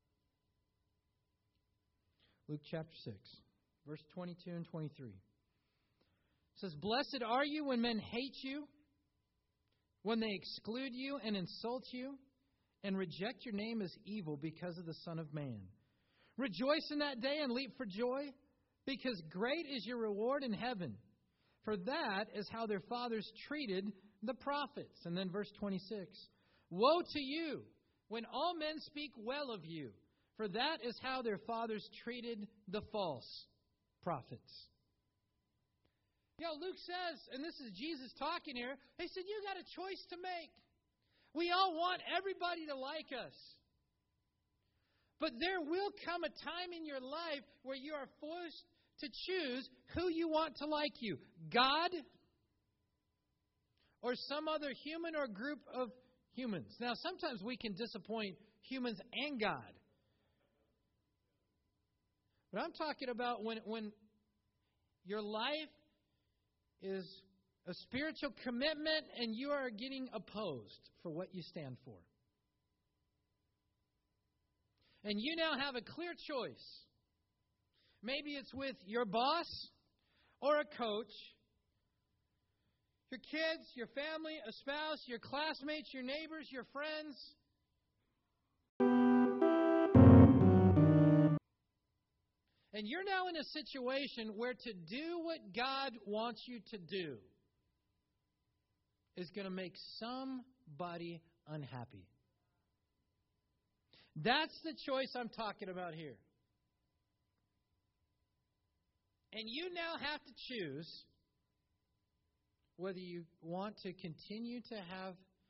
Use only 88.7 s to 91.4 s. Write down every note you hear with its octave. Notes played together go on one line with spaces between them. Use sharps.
B3 G4
E4 G4
F#2 A2 C3 A#3 C4 C#4
G2 F#3
D#3 D4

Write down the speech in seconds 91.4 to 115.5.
And you're now in a situation where to do what God wants you to do is going to make somebody unhappy. That's the choice I'm talking about here. And you now have to choose whether you want to continue to have